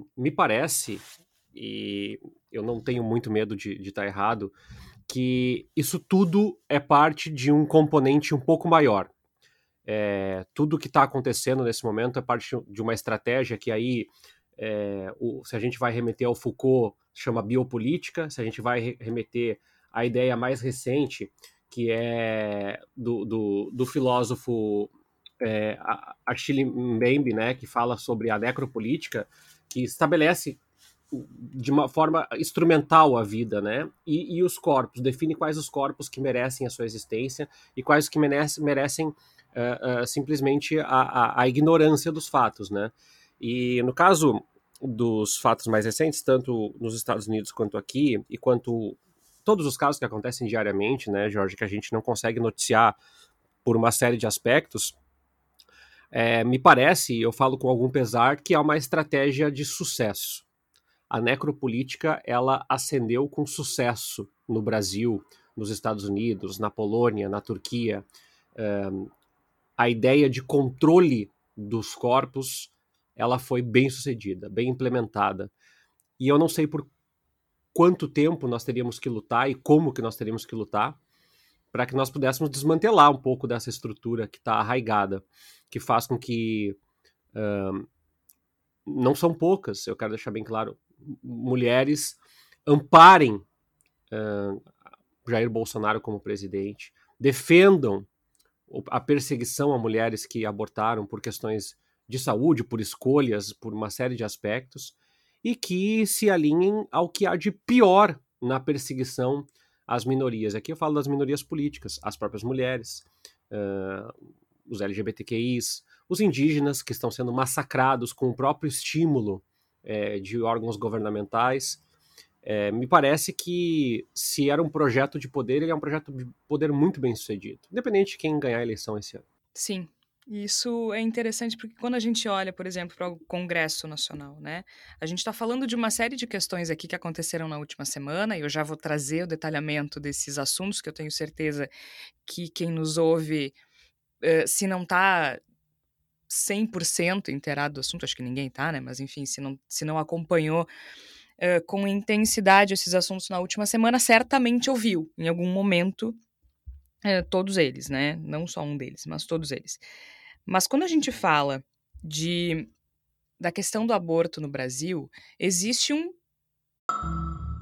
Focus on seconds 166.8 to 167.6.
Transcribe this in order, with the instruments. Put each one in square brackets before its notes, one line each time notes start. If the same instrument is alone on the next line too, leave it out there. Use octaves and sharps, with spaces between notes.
[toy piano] E6
[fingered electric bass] C#2 E3
D1